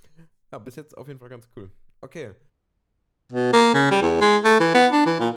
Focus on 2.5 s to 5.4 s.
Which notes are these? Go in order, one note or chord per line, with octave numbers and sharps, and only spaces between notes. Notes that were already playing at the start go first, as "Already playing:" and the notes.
B2
A#3
C#3
G3
E2
G#3
A3
E3
B3
D4
E3
A#2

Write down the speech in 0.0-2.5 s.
Ja, bis jetzt auf jeden Fall ganz cool. Okay,